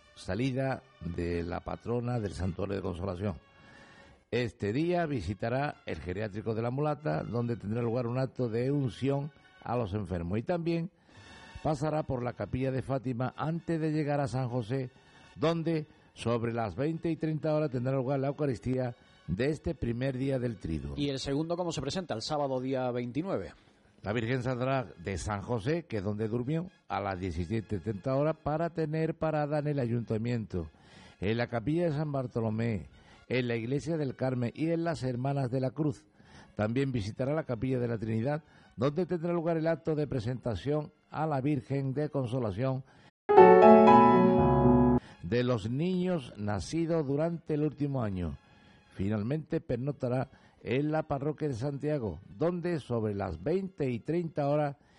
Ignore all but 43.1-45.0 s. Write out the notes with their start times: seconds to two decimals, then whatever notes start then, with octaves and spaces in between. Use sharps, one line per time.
43.29 G#4
43.37 F#3 F#4 A4
43.62 A3 E5 G#5
43.87 B2 G#5 B5
44.13 F#3
44.38 C#2
44.63 B2